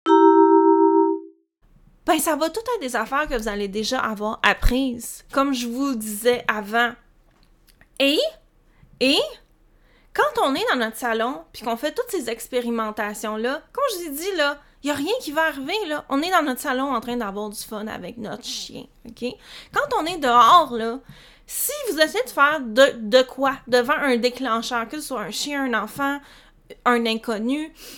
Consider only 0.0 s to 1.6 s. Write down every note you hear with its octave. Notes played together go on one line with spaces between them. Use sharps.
E4 G4 A#5